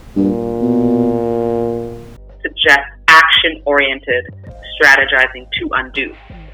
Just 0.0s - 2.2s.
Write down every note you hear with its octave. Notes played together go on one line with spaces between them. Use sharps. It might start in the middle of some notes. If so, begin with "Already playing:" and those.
G2 A#2
B2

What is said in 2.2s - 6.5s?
suggest action-oriented strategizing to undo.